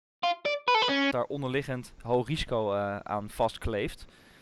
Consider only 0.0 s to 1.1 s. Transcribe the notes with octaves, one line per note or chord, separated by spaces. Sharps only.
F4
D5
B4
A4
B4
C#4